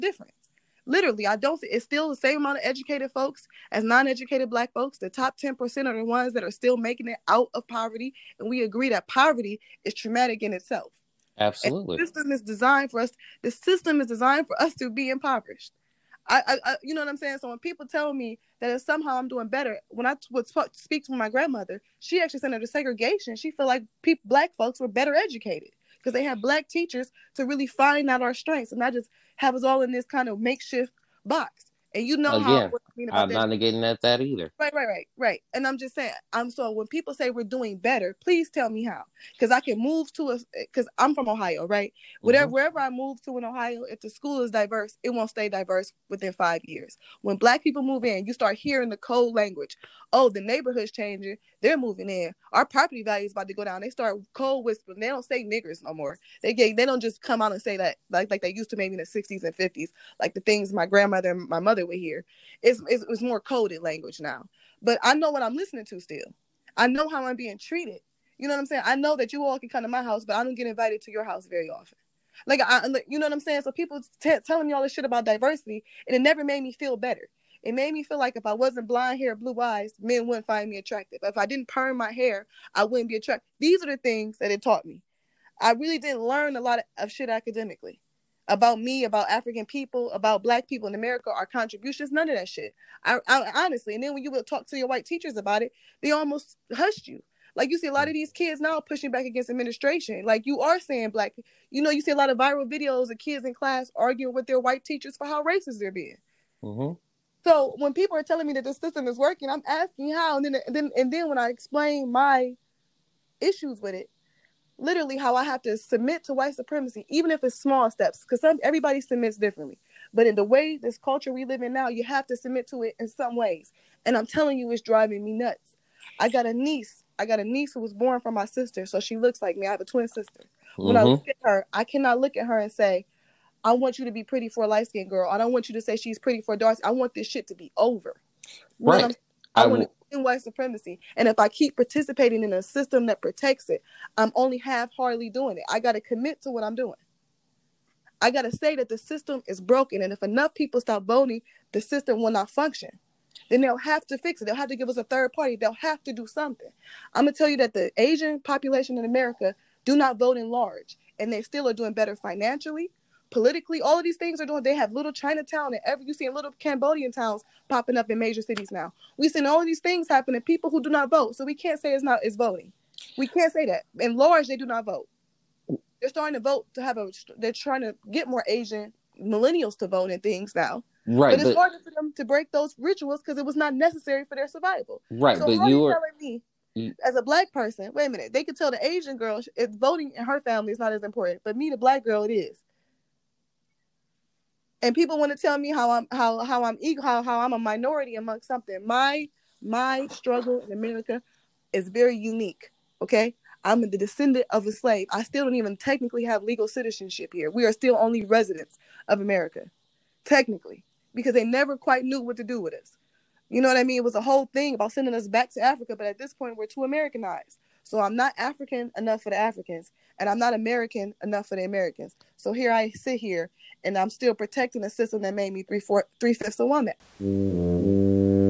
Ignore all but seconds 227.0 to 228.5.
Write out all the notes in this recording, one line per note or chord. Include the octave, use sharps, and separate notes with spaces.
G2
F2
G2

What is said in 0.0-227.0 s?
difference. Literally, I don't. It's still the same amount of educated folks as non-educated Black folks. The top ten percent are the ones that are still making it out of poverty, and we agree that poverty is traumatic in itself. Absolutely, and the system is designed for us. The system is designed for us to be impoverished. I, I, you know what I'm saying. So when people tell me that somehow I'm doing better, when I would speak to my grandmother, she actually sent her to segregation. She felt like people, black folks were better educated because they had black teachers to really find out our strengths and not just have us all in this kind of makeshift box. And you know how mean about I'm not negating that that either. Right, right, right, right. And I'm just saying, I'm so when people say we're doing better, please tell me how, because I can move to a because I'm from Ohio, right? Whatever mm-hmm. wherever I move to in Ohio, if the school is diverse, it won't stay diverse within five years. When Black people move in, you start hearing the code language. Oh, the neighborhood's changing. They're moving in. Our property value is about to go down. They start cold whispering. They don't say niggers no more. They get, they don't just come out and say that like like they used to maybe in the 60s and 50s, like the things my grandmother and my mother would hear. It's, it's, it's more coded language now. But I know what I'm listening to still. I know how I'm being treated. You know what I'm saying? I know that you all can come to my house, but I don't get invited to your house very often. Like I, you know what I'm saying? So people t- telling me all this shit about diversity, and it never made me feel better. It made me feel like if I wasn't blonde hair, blue eyes, men wouldn't find me attractive. If I didn't perm my hair, I wouldn't be attractive. These are the things that it taught me. I really didn't learn a lot of, of shit academically about me, about African people, about Black people in America, our contributions, none of that shit. I, I honestly, and then when you would talk to your white teachers about it, they almost hushed you. Like you see a lot of these kids now pushing back against administration. Like you are saying black, you know, you see a lot of viral videos of kids in class arguing with their white teachers for how racist they're being. Mm-hmm. So when people are telling me that the system is working, I'm asking how, and then and then and then when I explain my issues with it, literally how I have to submit to white supremacy, even if it's small steps, because some everybody submits differently. But in the way this culture we live in now, you have to submit to it in some ways. And I'm telling you, it's driving me nuts. I got a niece. I got a niece who was born from my sister, so she looks like me. I have a twin sister. When mm-hmm. I look at her, I cannot look at her and say, I want you to be pretty for a light skinned girl. I don't want you to say she's pretty for a dark. I want this shit to be over. Right. I, I want end white supremacy. And if I keep participating in a system that protects it, I'm only half heartedly doing it. I got to commit to what I'm doing. I got to say that the system is broken. And if enough people stop voting, the system will not function. Then they'll have to fix it. They'll have to give us a third party. They'll have to do something. I'm going to tell you that the Asian population in America do not vote in large. And they still are doing better financially, politically, all of these things are doing. They have little Chinatown and every you see a little Cambodian towns popping up in major cities now. We've seen all these things happen and people who do not vote. So we can't say it's not is voting. We can't say that. In large, they do not vote. they're starting to vote to have a. They're trying to get more Asian millennials to vote and things now. Right, but it's but harder for them to break those rituals because it was not necessary for their survival. right, So but you were telling me, you- as a black person, wait a minute, they could tell the Asian girl if voting in her family is not as important, but me, the black girl, it is. And people want to tell me how I'm how how I'm equal, how how I'm a minority among something. My my struggle in America is very unique. Okay, I'm the descendant of a slave. I still don't even technically have legal citizenship here. We are still only residents of America, technically, because they never quite knew what to do with us. You know what I mean? It was a whole thing about sending us back to Africa, but at this point, we're too Americanized. So I'm not African enough for the Africans, and I'm not American enough for the Americans. So here I sit here, and I'm still protecting a system that made me three four three fifths a woman.